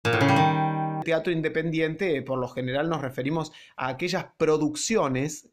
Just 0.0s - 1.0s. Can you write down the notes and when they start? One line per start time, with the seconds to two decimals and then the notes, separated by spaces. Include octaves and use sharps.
0.05 A#2
0.13 A2
0.21 C#3
0.28 G3
0.36 D#3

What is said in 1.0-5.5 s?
teatro independiente, por lo general nos referimos a aquellas producciones